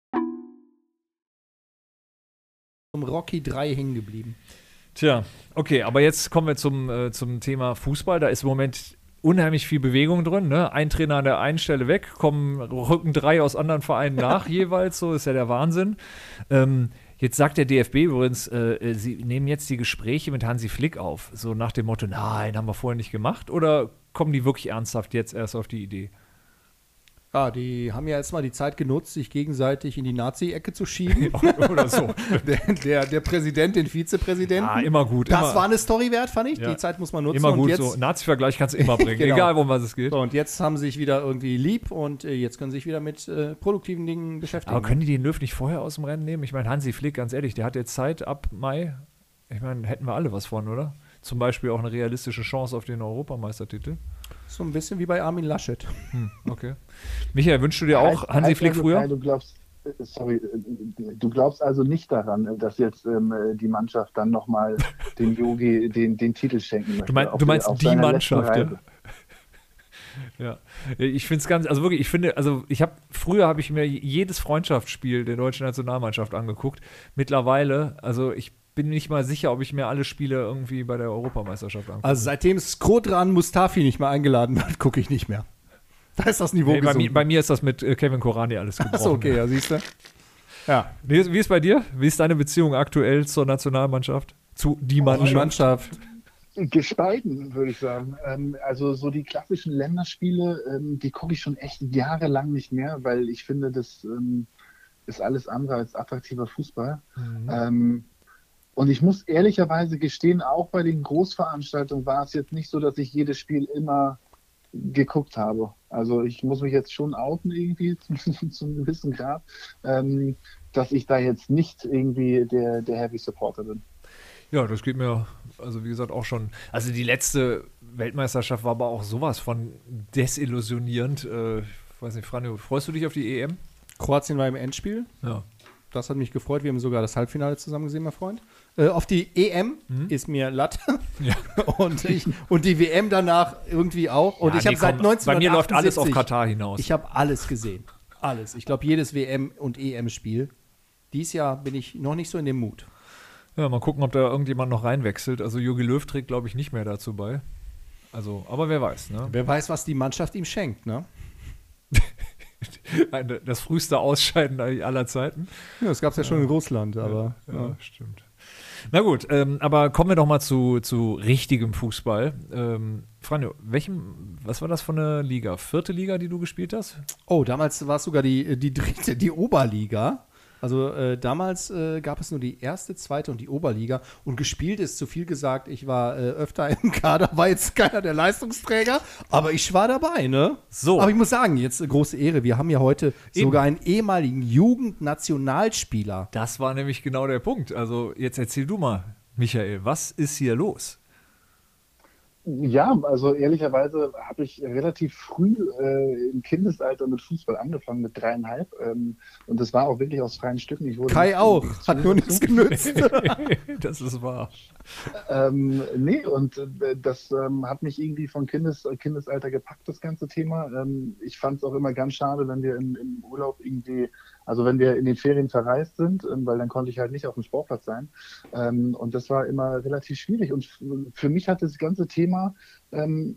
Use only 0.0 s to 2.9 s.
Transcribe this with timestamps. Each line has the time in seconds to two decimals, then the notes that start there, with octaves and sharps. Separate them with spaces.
0.14 B3 D4 E4 F4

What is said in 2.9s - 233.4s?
einem Rocky 3 hängen geblieben. Tja, okay, aber jetzt kommen wir zum, äh, zum Thema Fußball. Da ist im Moment unheimlich viel Bewegung drin. Ne? Ein Trainer an der einen Stelle weg, kommen rücken drei aus anderen Vereinen nach jeweils. So ist ja der Wahnsinn. Ähm, jetzt sagt der DFB übrigens, äh, äh, sie nehmen jetzt die Gespräche mit Hansi Flick auf. So nach dem Motto, nein, haben wir vorher nicht gemacht. Oder kommen die wirklich ernsthaft jetzt erst auf die Idee? Ja, die haben ja jetzt mal die Zeit genutzt, sich gegenseitig in die Nazi-Ecke zu schieben. Oder so. der, der, der Präsident, den Vizepräsidenten. Ja, immer gut. das immer, war eine Story wert, fand ich. Ja. Die Zeit muss man nutzen. immer gut. jetzt, so Nazi-Vergleich kannst du immer bringen, Genau. egal um was es geht. So, und jetzt haben sie sich wieder irgendwie lieb und äh, jetzt können sie sich wieder mit äh, produktiven Dingen beschäftigen. Aber können die den Löw nicht vorher aus dem Rennen nehmen? Ich meine, Hansi Flick, ganz ehrlich, der hat jetzt Zeit ab Mai. Ich meine, hätten wir alle was von, oder? Zum Beispiel auch eine realistische Chance auf den Europameistertitel. So ein bisschen wie bei Armin Laschet. Hm, okay. Michael, wünschst du dir auch Hansi heißt Flick also, früher? Du glaubst, äh, sorry, äh, du glaubst also nicht daran, dass jetzt ähm, äh, die Mannschaft dann nochmal dem Yogi den, den Titel schenken möchte. Du, mein, du meinst die seiner Mannschaft, ja? Ja, ich finde es ganz, also wirklich, ich finde, also ich habe, früher habe ich mir jedes Freundschaftsspiel der deutschen Nationalmannschaft angeguckt. Mittlerweile, also ich bin nicht mal sicher, ob ich mir alle Spiele irgendwie bei der Europameisterschaft angucke. Also seitdem Skrodran Mustafi nicht mehr eingeladen wird, gucke ich nicht mehr. Da ist das Niveau nee, bei, mir, bei mir ist das mit äh, Kevin Korani alles gebrochen. Achso, okay, ja, siehst du. Ja, Wie ist, wie ist bei dir? Wie ist deine Beziehung aktuell zur Nationalmannschaft? Zu die die Mannschaft? Mannschaft. Gespalten, würde ich sagen. Ähm, also so die klassischen Länderspiele, ähm, die gucke ich schon echt jahrelang nicht mehr, weil ich finde, das ähm, ist alles andere als attraktiver Fußball. Mhm. Und ich muss ehrlicherweise gestehen, auch bei den Großveranstaltungen war es jetzt nicht so, dass ich jedes Spiel immer geguckt habe. Also ich muss mich jetzt schon outen irgendwie zu, zu einem gewissen Grad, ähm, dass ich da jetzt nicht irgendwie der, der Heavy Supporter bin. Ja, das geht mir, also wie gesagt, auch schon. Also die letzte Weltmeisterschaft war aber auch sowas von desillusionierend. Äh, ich weiß nicht, Franjo, freust du dich auf die EM? Kroatien war im Endspiel. Ja. Das hat mich gefreut. Wir haben sogar das Halbfinale zusammen gesehen, mein Freund. Äh, auf die EM ist mir Latte. Mhm. Ja. und, ich, und die WM danach irgendwie auch. Und Ja, ich habe nee, seit komm, 1978 Bei mir läuft alles auf Katar hinaus. Ich habe alles gesehen. Alles. Ich glaube, jedes WM- und EM-Spiel. Dies Jahr bin ich noch nicht so in dem Mut. Ja, mal gucken, ob da irgendjemand noch reinwechselt. Also Jogi Löw trägt, glaube ich, nicht mehr dazu bei. Also, aber wer weiß, ne? Wer weiß, was die Mannschaft ihm schenkt, ne? Ein- Das früheste Ausscheiden aller Zeiten. Ja, das gab es ja schon in Russland, aber. Ja, Ja. stimmt. Na gut, ähm, aber kommen wir doch mal zu, zu richtigem Fußball. Ähm, Franjo, welchem, was war das für eine Liga? Vierte Liga, die du gespielt hast? Oh, damals war es sogar die, die dritte, die Oberliga. Also äh, damals äh, gab es nur die erste, zweite und die Oberliga. Und gespielt ist zu viel gesagt, ich war äh, öfter im Kader, war jetzt keiner der Leistungsträger, aber ich war dabei, ne? So. Aber ich muss sagen, jetzt äh, große Ehre, wir haben ja heute Eben. sogar einen ehemaligen Jugendnationalspieler. Das war nämlich genau der Punkt. Also jetzt erzähl du mal, Michael, was ist hier los? Ja, also ehrlicherweise habe ich relativ früh äh, im Kindesalter mit Fußball angefangen, mit dreieinhalb. Ähm, und das war auch wirklich aus freien Stücken. Ich wurde Kai auch, hat nur nichts genützt. das ist wahr. Ähm, nee, und äh, das ähm, hat mich irgendwie von Kindes, Kindesalter gepackt, das ganze Thema. Ähm, ich fand es auch immer ganz schade, wenn wir in, im Urlaub irgendwie, also wenn wir in den Ferien verreist sind, ähm, weil dann konnte ich halt nicht auf dem Sportplatz sein. Ähm, und das war immer relativ schwierig. Und für mich hat das ganze Thema ähm,